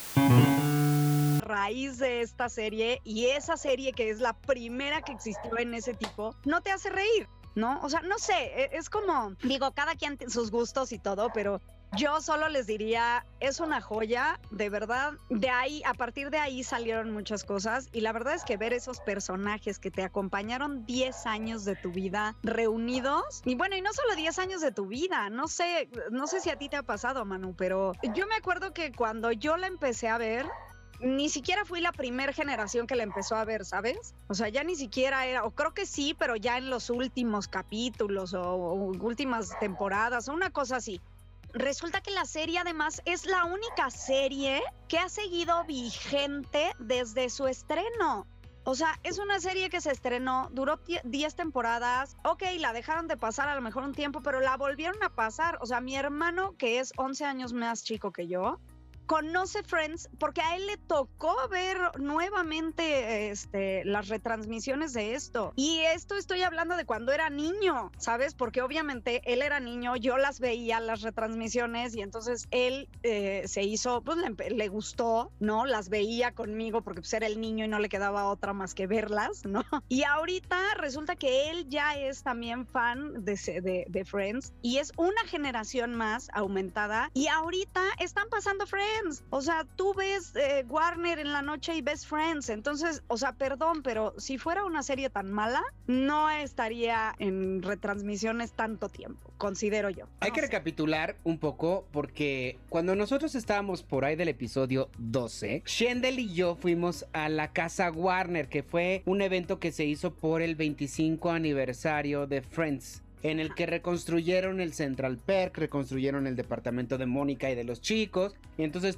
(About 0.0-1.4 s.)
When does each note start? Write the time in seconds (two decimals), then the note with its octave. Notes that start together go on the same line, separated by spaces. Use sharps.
0.17 C#3
0.30 B2
0.38 D3
0.43 C#3
0.58 D3